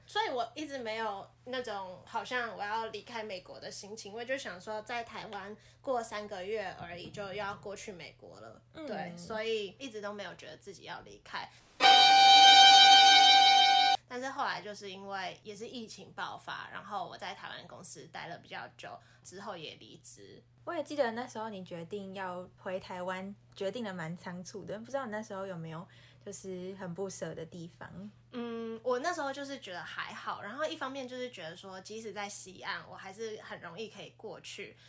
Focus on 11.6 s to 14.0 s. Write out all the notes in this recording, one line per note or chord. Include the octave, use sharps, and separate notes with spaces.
F#5 G5